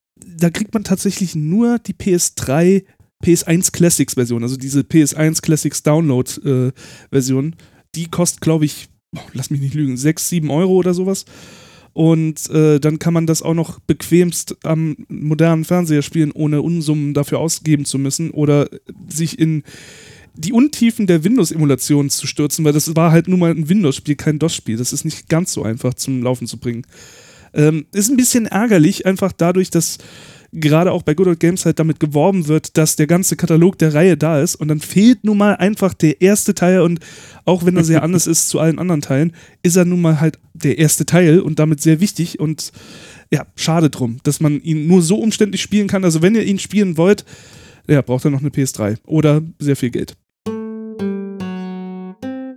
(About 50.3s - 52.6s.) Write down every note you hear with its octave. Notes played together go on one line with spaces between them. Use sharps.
A3
G3
F#3
C4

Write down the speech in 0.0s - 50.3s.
da kriegt man tatsächlich nur die PS3, PS1 Classics Version, also diese PS1 Classics Download äh, Version. Die kostet, glaube ich, boah, lass mich nicht lügen, 6, 7 Euro oder sowas. Und äh, dann kann man das auch noch bequemst am modernen Fernseher spielen, ohne Unsummen dafür ausgeben zu müssen oder sich in die Untiefen der Windows-Emulation zu stürzen, weil das war halt nur mal ein Windows-Spiel, kein DOS-Spiel. Das ist nicht ganz so einfach zum Laufen zu bringen. Ähm, ist ein bisschen ärgerlich, einfach dadurch, dass gerade auch bei Good Old Games halt damit geworben wird, dass der ganze Katalog der Reihe da ist und dann fehlt nun mal einfach der erste Teil und auch wenn er sehr anders ist zu allen anderen Teilen, ist er nun mal halt der erste Teil und damit sehr wichtig und ja, schade drum, dass man ihn nur so umständlich spielen kann. Also wenn ihr ihn spielen wollt, ja, braucht er noch eine PS3 oder sehr viel Geld.